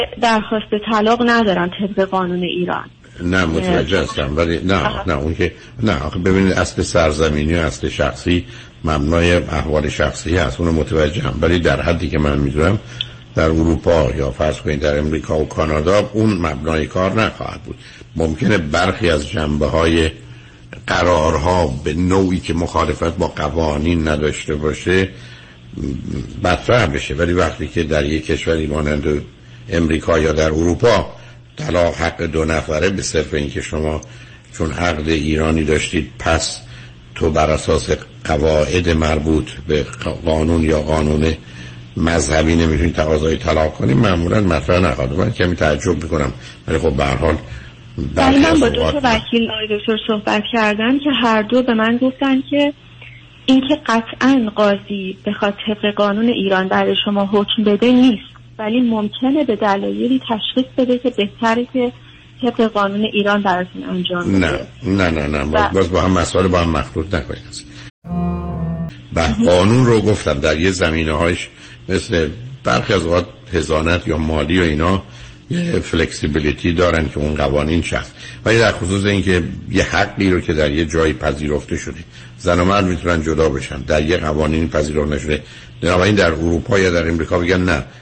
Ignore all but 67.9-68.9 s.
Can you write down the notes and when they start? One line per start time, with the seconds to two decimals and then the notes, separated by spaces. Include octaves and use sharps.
68.06 D#2 F3
68.54 E3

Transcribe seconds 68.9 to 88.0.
و قانون رو گفتم در یه زمینه هایش مثل برخی از اوقات هزانت یا مالی و اینا یه فلکسیبیلیتی دارن که اون قوانین شخص. ولی در خصوص اینکه یه حقی رو که در یه جایی پذیرفته شده. زن و مرد می‌تونن جدا بشن. در یه قوانین پذیرفته نشده. بنابراین در اروپا یا در امریکا بگن نه.